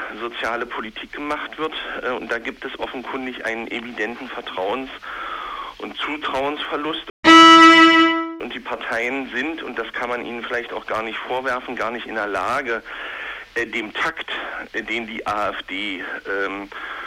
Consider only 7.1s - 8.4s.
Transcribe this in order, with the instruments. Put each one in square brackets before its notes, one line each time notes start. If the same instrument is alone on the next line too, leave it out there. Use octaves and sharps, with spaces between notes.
[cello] E4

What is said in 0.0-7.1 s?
soziale Politik gemacht wird. Äh, Und da gibt es offenkundig einen evidenten Vertrauens- und Zutrauensverlust.